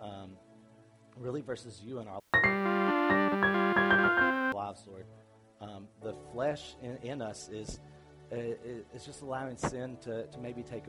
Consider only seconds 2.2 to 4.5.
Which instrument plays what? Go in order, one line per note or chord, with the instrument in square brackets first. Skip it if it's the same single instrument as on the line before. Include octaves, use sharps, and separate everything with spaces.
[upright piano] A#6
[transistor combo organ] G3 [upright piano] C7
[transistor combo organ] F4
D4
[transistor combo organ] G3 [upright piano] A#6
[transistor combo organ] G3
[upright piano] G#6
[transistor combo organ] F4
[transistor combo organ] G3 [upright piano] G#6
[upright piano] G6
[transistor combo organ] F4
[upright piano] F6
[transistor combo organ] C4 [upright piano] G6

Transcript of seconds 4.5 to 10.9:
lives, Lord. Um, the flesh in, in us is, uh, is just allowing sin to, to maybe take